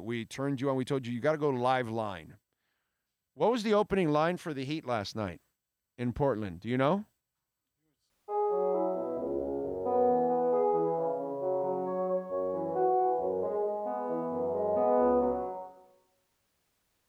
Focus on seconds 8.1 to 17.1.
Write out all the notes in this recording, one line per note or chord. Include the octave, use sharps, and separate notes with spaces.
G#4
F#3
E4
B2
C#2
C#2
F#2
B3
E3
B3
G#4
E3
C#3
C#3
F#3
F#3
C#5
C#5
F#2
E3
F#4
E3
F#2
G#3
G#3
B3
E3
F#2
G#3
B3
C#2
F#3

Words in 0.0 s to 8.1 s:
We turned you on. We told you you got to go live line. What was the opening line for the Heat last night in Portland? Do you know?